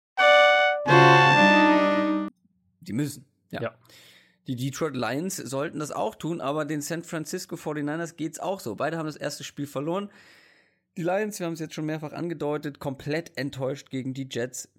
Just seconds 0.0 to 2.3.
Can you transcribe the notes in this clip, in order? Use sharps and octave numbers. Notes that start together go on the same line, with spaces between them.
D5 F#5
C#3 F4 F#4 C5 A5
G3 D4 D#4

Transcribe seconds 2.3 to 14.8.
Die müssen, ja. ja. Die Detroit Lions sollten das auch tun, aber den San Francisco 49ers geht's auch so. Beide haben das erste Spiel verloren. Die Lions, wir haben es jetzt schon mehrfach angedeutet, komplett enttäuscht gegen die Jets.